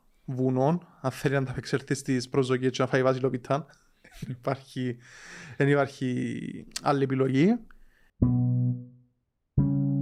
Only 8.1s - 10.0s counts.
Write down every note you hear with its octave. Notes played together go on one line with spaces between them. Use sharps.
B2 F#3 B3
C#3 G3 C#4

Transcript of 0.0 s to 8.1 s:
βουνό, αν θέλει να ανταπεξέλθει στις προσδοκίες και να φάει βασιλοπιτάν. Δεν υπάρχει, δεν υπάρχει άλλη επιλογή.